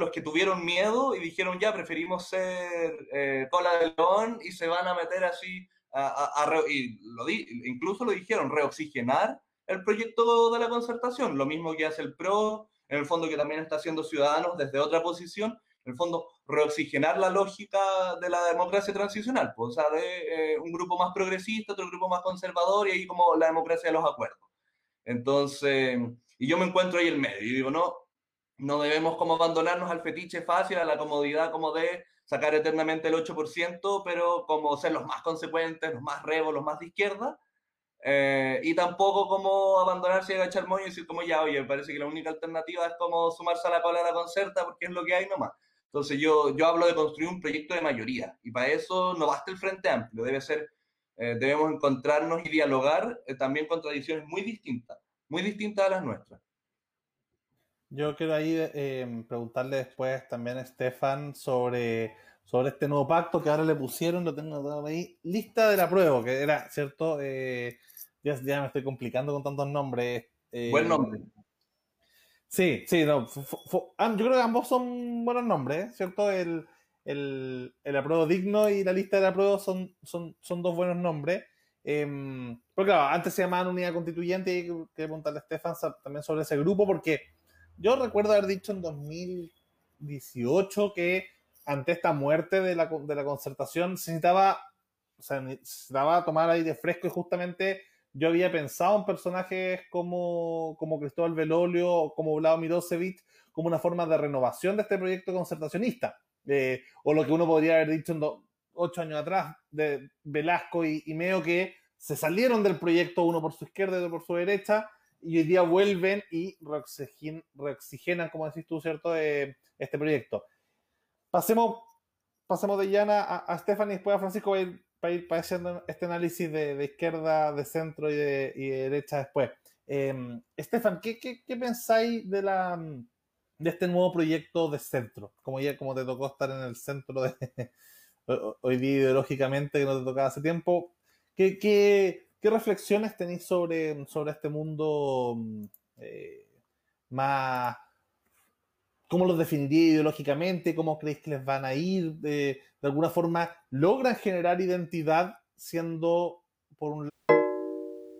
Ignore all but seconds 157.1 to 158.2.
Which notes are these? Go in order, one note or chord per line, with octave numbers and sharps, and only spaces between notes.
D#4 F#4 A#4 D5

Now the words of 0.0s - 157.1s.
los que tuvieron miedo y dijeron ya, preferimos ser eh, cola de león y se van a meter así, a, a, y lo di, incluso lo dijeron, reoxigenar el proyecto de la concertación, lo mismo que hace el PRO, en el fondo que también está haciendo Ciudadanos desde otra posición, en el fondo, reoxigenar la lógica de la democracia transicional, pues, o sea, de eh, un grupo más progresista, otro grupo más conservador y ahí como la democracia de los acuerdos. Entonces, y yo me encuentro ahí en medio y digo, no, no debemos como abandonarnos al fetiche fácil, a la comodidad como de sacar eternamente el 8%, pero como ser los más consecuentes, los más revos, los más de izquierda, eh, y tampoco como abandonarse y agachar moño y decir como ya, oye, parece que la única alternativa es como sumarse a la cola de la concerta porque es lo que hay nomás. Entonces yo, yo hablo de construir un proyecto de mayoría y para eso no basta el Frente Amplio, debe ser, eh, debemos encontrarnos y dialogar eh, también con tradiciones muy distintas, muy distintas a las nuestras. Yo quiero ahí eh, preguntarle después también a Estefan sobre, sobre este nuevo pacto que ahora le pusieron, lo tengo ahí, lista de la prueba, que era, ¿cierto? ya, ya, me estoy complicando con tantos nombres. Buen nombre. Sí, sí, no. yo creo que ambos son buenos nombres, ¿cierto? El, el, el apruebo digno y la lista de apruebo son, son, son dos buenos nombres. Eh, pero claro, antes se llamaban unidad constituyente y quería preguntarle a Estefan también sobre ese grupo, porque yo recuerdo haber dicho en 2018 que ante esta muerte de la, de la concertación se necesitaba, o sea, necesitaba tomar aire fresco y justamente yo había pensado en personajes como, como Cristóbal Velolio como Vlado Mirosevic como una forma de renovación de este proyecto concertacionista. eh, o lo que uno podría haber dicho ocho años atrás de Velasco y, Meo, que se salieron del proyecto uno por su izquierda y otro por su derecha, y hoy día vuelven y reoxigenan, como decís tú, ¿cierto?, eh, este proyecto. Pasemos, pasemos de Llana a, a Stephanie y después a Francisco para ir, para este análisis de, izquierda, de centro y de, derecha después. Eh, Estefan, ¿qué, qué, qué pensáis de la de este nuevo proyecto de centro, como ya como te tocó estar en el centro de hoy día ideológicamente que no te tocaba hace tiempo, ¿qué, qué, qué reflexiones tenéis sobre, sobre este mundo eh, más, cómo los definiría ideológicamente, cómo creéis que les van a ir, de, de alguna forma logran generar identidad siendo, por un